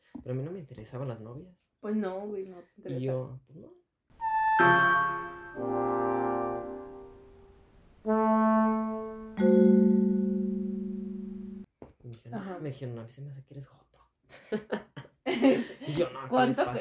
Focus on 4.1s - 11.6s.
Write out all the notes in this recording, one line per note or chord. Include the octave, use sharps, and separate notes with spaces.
A5
C#3 F3 C#6 E6 G6
A#2 C4 D4 G4
A3
G3 A3 F#4 C5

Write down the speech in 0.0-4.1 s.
Pero a mí no me interesaban las novias. Pues no, güey, no te Y interesa. yo, pues no.